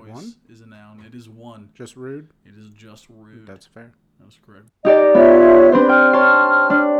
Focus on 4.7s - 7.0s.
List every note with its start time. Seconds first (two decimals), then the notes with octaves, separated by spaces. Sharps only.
4.85 D#4 G4 D5 D#5
5.15 B3 F4 C#5 E5
5.72 C4 D4 B4 C5
5.89 G5 F6
6.13 C#5 A5 C6
6.70 D4